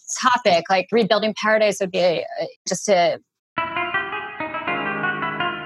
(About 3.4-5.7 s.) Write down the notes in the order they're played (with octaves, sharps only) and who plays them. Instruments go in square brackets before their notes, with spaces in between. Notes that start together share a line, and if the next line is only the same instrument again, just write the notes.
[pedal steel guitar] E4
F4
G4
G#4
D#4
E4
D#3 G#3 C#4 F4
G4
F#4
E4
F4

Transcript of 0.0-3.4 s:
topic like rebuilding paradise would be just to